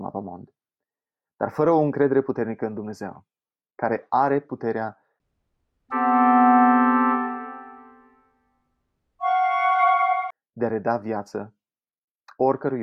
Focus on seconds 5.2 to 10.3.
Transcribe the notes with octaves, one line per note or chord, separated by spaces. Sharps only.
B3 C4 G4 A4
F5 F#5 C#6